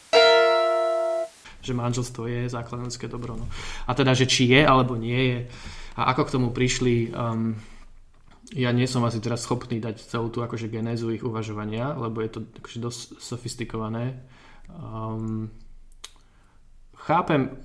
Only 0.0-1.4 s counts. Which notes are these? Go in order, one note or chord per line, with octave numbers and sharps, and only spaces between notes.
F4 A#4 E5